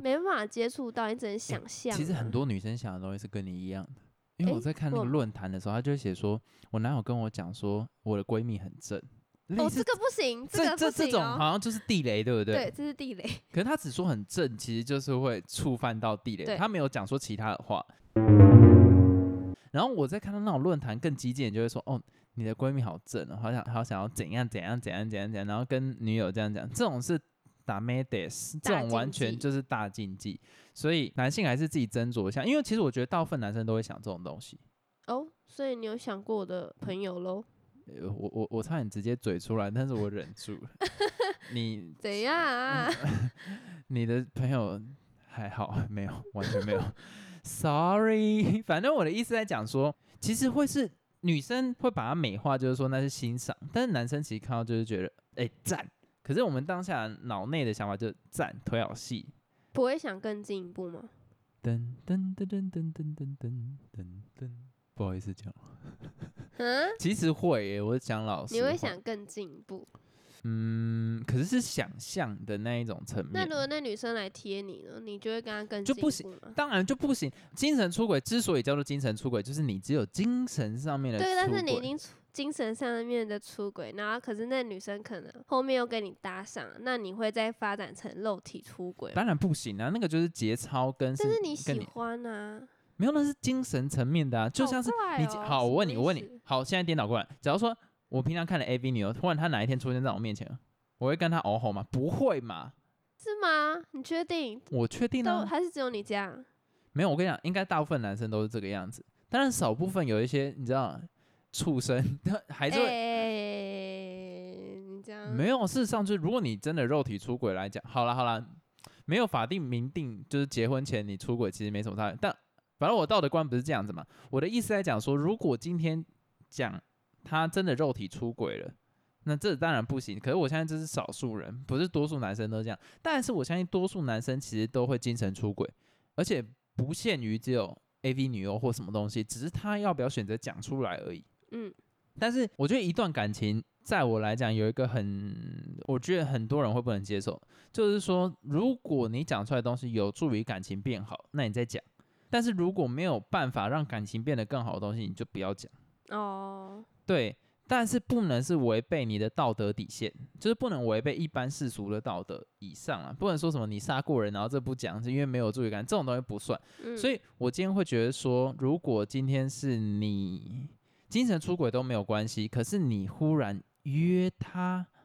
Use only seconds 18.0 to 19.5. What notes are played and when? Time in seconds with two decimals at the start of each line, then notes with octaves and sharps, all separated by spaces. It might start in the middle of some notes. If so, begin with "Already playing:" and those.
18.16 A2
18.28 G#2
18.40 G2
18.51 A#2
18.63 F#2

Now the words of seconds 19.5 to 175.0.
然后我在看到那种论坛更激进，就会说，哦，你的闺蜜好正哦，好想好想要怎样怎样怎样怎样怎样，然后跟女友这样讲，这种是。打 m e d e s 这种完全就是大禁忌，所以男性还是自己斟酌一下，因为其实我觉得大部分男生都会想这种东西。哦，所以你有想过我的朋友喽？呃我我我差点直接嘴出来，但是我忍住了。你怎样啊？你的朋友还好 没有，完全没有。Sorry，反正我的意思在讲说，其实会是女生会把它美化，就是说那是欣赏，但是男生其实看到就是觉得哎赞、可是我们当下脑内的想法就是赞，腿好细。不会想更进一步吗？噔噔噔噔噔噔噔噔噔噔，不好意思讲，嗯，其实会耶，我讲老实话，你会想更进一步？嗯，可是是想象的那一种层面那如。果那女生来贴你呢，你就会跟她更进就不行一步吗？当然就不行。精神出轨之所以叫做精神出轨，就是你只有精神上面的出轨。对，但是你已经出精神上面的出轨，然后可是那女生可能后面又跟你搭上，那你会再发展成肉体出轨？当然不行啊，那个就是节操跟但是你喜欢啊，没有，那是精神层面的啊，就像是你、好哦好，我问你，我问你，好，现在颠倒过来，假如说 我平常看的 AV 女优，突然她哪一天出现在我面前，我会跟她哦吼吗？不会嘛？是吗？你确定？我确定都啊，还是只有你这样？没有，我跟你讲，应该大部分男生都是这个样子，当然少部分有一些你知道畜生，他 还是会。哎，你这样没有，事实上就是，如果你真的肉体出轨来讲，好了好了，没有法定明定，就是结婚前你出轨其实没什么差别。但反正我道德观不是这样子嘛。我的意思在讲说，如果今天讲他真的肉体出轨了，那这当然不行。可是我相信这是少数人，不是多数男生都这样。但是我相信多数男生其实都会精神出轨，而且不限于只有 AV 女优或什么东西，只是他要不要选择讲出来而已。嗯，但是我觉得一段感情，在我来讲有一个很，我觉得很多人会不能接受，就是说，如果你讲出来的东西有助于感情变好，那你再讲；但是如果没有办法让感情变得更好的东西，你就不要讲。哦，对，但是不能是违背你的道德底线，就是不能违背一般世俗的道德以上啊，不能说什么你杀过人，然后这不讲，是因为没有注意感，这种东西不算。嗯，所以我今天会觉得说，如果今天是你精神出轨都没有关系，可是你忽然约他